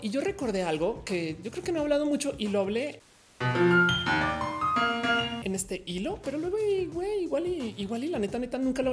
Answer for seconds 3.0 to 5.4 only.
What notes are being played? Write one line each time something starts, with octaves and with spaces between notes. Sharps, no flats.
B2
F3
F6
G7
D#2
D5
C6
D#6
A#3
A#3
F7